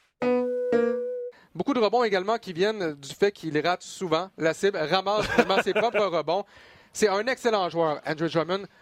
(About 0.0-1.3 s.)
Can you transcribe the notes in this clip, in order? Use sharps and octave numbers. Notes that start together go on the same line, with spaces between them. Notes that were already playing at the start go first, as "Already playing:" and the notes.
B3 B4
A#3